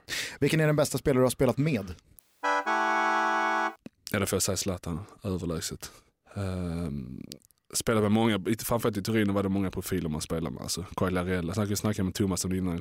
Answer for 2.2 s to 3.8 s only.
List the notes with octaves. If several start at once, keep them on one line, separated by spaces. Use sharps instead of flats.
D4 B4 E5 G5 G#5 B5
A3 E4 G4 F#5 G#5 C#6